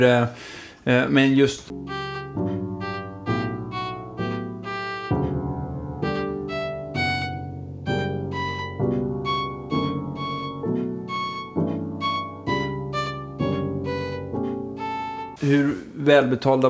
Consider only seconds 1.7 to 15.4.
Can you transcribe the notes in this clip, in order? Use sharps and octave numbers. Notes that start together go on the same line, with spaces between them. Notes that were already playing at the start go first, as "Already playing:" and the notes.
Already playing: C#2 C#3 F#3
G4
A1 G2 F#3
G4
B1 A2 F#3 G4
F#4
A2 F#3 B3 E4 G4
G4
E1 D2 C#3 F#3
D2 D3 G3 D4 G4 A4
E5
F#1 E2 B2 F#5
F#1 F#2 C#3 G3 G5
B5
C#2 B2 G3 B3 F#4
C#6
F#1 F#2 D3 A3 C#6
C#6
B2 F#3 A3 E4 A4
C#6
G2 E3 A3 C#4
C#6
C#2 C#3 G3 D4 B5
D5
F#1 F#2 D3 G3 C#4 C#5
B4
B2 A3 C#4 G4
A4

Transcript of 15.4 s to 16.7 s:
hur välbetalda